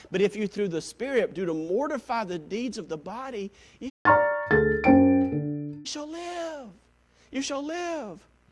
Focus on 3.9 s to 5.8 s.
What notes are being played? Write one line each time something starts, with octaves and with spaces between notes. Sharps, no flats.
D5 A#5 C#6 F6 A6
D2 G#4 A4 A6
F#2 C5 G5 D7
D3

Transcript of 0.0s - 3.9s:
But if you through the Spirit do to mortify the deeds of the body, ye